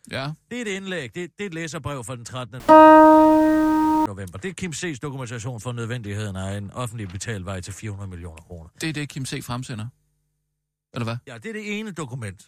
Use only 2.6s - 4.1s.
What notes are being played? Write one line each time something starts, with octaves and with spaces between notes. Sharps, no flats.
D#4